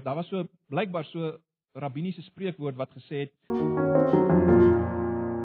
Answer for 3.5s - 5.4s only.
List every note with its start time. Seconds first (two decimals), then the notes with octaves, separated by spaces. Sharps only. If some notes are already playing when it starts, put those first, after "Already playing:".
Already playing: A#3 F#4
3.60 D#3
3.77 C#4
3.95 C4
4.13 F#3
4.30 F2
4.48 A#2 F4